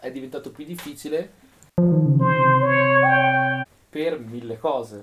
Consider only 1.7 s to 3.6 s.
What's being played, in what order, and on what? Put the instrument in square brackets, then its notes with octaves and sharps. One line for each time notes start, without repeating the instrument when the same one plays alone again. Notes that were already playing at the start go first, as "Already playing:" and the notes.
[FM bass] F3
D#3
C#3
[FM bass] C3 [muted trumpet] C5
[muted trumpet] C#5
G5